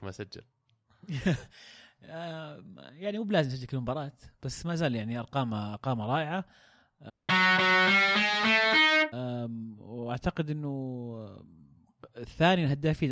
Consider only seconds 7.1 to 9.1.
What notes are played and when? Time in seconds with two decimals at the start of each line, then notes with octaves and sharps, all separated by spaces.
7.30 F#3
7.59 F#3
7.87 G3
8.16 G#3
8.44 A3
8.73 D#4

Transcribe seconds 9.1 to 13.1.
وأعتقد إنه الثاني الهدافين